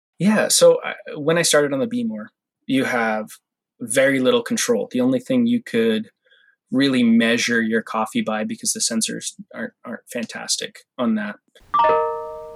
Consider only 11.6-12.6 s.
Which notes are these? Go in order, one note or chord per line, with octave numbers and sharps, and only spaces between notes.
D6
A#5
D#5
A#4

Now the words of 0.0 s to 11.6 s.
Yeah. So I, when I started on the Behmor, you have very little control. The only thing you could really measure your coffee by, because the sensors aren't aren't fantastic on that,